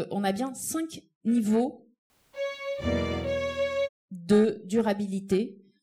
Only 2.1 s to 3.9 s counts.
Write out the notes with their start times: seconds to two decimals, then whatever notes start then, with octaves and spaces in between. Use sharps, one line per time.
2.35 C#5
2.80 E2 B2 F#3 A#3 D5
3.25 C#5